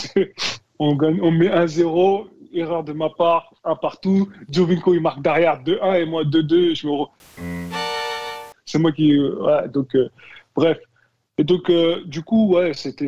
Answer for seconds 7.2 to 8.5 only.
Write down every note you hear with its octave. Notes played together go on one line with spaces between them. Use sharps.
F2
A#4 D5 F#5 A5